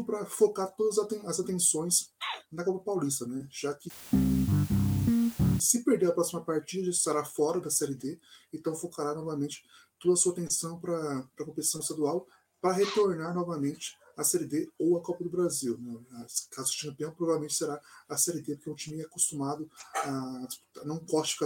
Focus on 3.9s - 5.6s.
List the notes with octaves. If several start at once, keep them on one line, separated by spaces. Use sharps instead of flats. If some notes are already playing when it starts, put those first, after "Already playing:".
C#2 G3 C4
G2 D3
G1 C2 G2
A#3
D2 A2 C#3 F#3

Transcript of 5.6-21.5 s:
se perder a próxima partida, estará fora da Série D, então focará novamente toda a sua atenção para a competição estadual para retornar novamente a Série D ou a Copa do Brasil. Né? Caso seja campeão, provavelmente será a Série D, porque o time é acostumado a não gosta de ficar